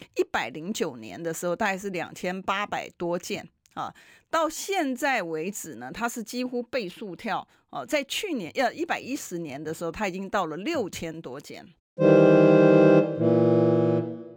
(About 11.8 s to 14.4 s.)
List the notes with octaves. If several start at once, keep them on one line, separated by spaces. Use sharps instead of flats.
D#3 E3 G3 C5
A#2 E3